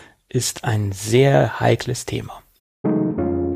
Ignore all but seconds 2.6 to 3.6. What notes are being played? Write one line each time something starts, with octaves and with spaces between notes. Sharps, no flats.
C#3 E3 F#3 G#3 A3 D#4
F2 G#3 C#4 F4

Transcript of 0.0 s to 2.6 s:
ist ein sehr heikles Thema